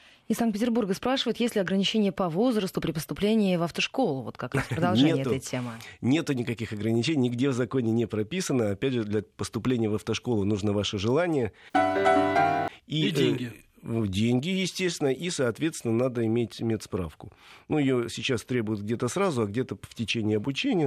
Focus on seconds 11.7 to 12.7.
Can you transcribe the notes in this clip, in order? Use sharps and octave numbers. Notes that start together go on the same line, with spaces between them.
G2 E5 F#5
G3
E5 F#5
G2
D#3 F5 G5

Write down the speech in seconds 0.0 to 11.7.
Из Санкт-Петербурга спрашивают, есть ли ограничения по возрасту при поступлении в автошколу? Вот как раз продолжение Нету. этой темы. Нету никаких ограничений, нигде в законе не прописано. Опять же, для поступления в автошколу нужно ваше желание.